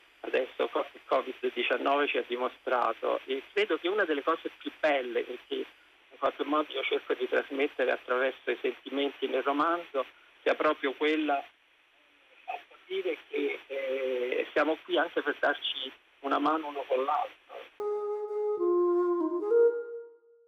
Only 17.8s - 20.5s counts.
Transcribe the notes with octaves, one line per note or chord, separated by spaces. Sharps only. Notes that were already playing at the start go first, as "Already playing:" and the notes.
Already playing: G#4
G#4
F4
D#4
F4
G#4
A#4